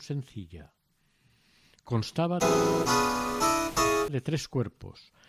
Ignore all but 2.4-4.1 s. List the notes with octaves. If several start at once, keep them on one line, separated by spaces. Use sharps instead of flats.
A1 F#2 C3 E3 B3 G#4
B3 C#4 D4 F4 G#4 B4
D4 E4 A4 D#5 D6
E4 G#4 C#5 D#5 F5 A5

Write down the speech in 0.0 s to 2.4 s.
sencilla. Constaba